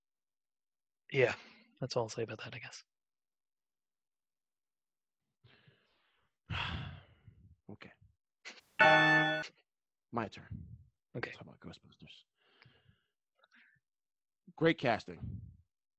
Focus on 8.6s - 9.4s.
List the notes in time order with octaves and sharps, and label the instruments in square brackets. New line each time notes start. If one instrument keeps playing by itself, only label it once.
[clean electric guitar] D#3 F#4 A4 [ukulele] D#5 G5 [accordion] A5 [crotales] F#6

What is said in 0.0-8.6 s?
yeah, that's all I'll say about that, I guess. okay.